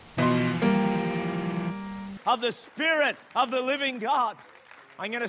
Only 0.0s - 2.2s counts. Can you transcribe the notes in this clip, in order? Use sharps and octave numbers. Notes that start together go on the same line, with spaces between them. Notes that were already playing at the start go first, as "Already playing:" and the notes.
B2 E3 F3 C6
G3 A#3